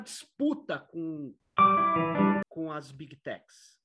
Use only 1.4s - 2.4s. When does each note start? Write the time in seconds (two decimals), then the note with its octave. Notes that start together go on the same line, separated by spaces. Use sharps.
1.58 G3 D6
1.77 E4
1.96 E3
2.15 G3 D4